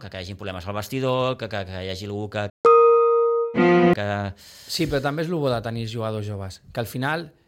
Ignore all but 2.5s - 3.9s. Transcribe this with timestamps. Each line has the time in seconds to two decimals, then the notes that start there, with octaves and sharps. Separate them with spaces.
2.65 A#4 D#6
3.54 F3 B3